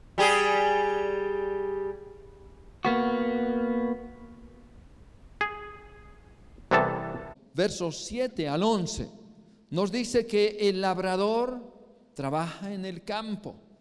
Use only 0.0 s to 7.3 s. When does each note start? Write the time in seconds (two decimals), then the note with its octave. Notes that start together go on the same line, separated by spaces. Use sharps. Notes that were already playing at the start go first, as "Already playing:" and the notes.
0.18 G3 G4 G#4
2.85 A#3 B3 F#4
5.41 G#4
6.71 C2 C3 E3 B3 A4 A5